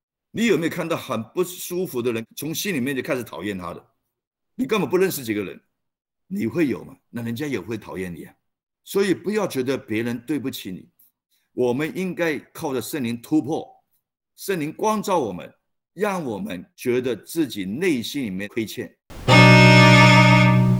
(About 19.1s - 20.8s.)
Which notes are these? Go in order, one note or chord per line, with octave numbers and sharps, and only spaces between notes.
B2 F#3 D4 D#4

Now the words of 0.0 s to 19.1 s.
你有没有看到很不舒服的人，从心里面就开始讨厌他的？你根本不认识这个人，你会有吗？那人家也会讨厌你啊。所以不要觉得别人对不起你，我们应该靠着圣灵突破，圣灵光照我们，让我们觉得自己内心里面亏欠。